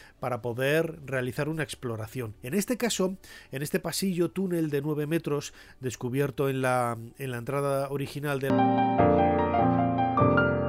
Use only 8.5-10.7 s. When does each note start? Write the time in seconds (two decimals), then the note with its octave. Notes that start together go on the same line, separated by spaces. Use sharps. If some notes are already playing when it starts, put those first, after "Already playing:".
Already playing: A#2 G3 C4 A#5
8.58 G5
8.78 G5
8.98 F2 D3 A#3 D4 F5
9.18 G5
9.39 A#5
9.54 F5
9.58 A#2 F3 C4 G5
9.78 F5
9.98 G5
10.17 F2 C3 G3 A#3 D4 D6
10.37 F6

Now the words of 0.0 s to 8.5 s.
Para poder realizar una exploración. En este caso, en este pasillo túnel de 9 metros descubierto en la, en la entrada original de